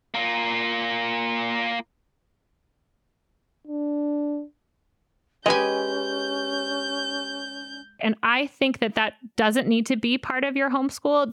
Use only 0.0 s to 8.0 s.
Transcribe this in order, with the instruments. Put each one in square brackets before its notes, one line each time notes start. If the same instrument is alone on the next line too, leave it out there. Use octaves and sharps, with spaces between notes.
[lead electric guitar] A#3 F4
[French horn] D4
[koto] G#3 G#5 [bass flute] C#4 [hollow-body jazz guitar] G4 B4 D#5 [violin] G6